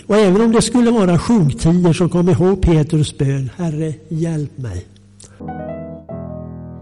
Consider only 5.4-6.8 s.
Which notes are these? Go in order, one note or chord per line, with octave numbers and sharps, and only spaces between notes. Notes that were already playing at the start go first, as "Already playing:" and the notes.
Already playing: E2 D#3 G#3 B3
F#5
D#5
E5
E2 B2 G#3 E5
D#5